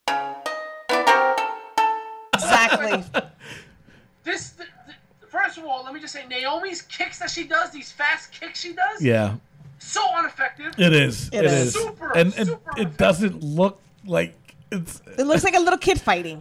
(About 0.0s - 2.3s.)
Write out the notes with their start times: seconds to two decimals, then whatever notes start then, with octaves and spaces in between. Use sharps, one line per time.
0.08 C#3
0.46 D#5
0.89 B3 E4 D5
1.07 C4 F#4 G4 A#4
1.38 A4
1.78 A4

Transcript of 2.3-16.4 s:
Exactly. This, th th first of all, let me just say, Naomi's kicks that she does, these fast kicks she does, Yeah, so ineffective. it is. It it is. is. Super, and and super it doesn't look like it's. it looks like a little kid fighting.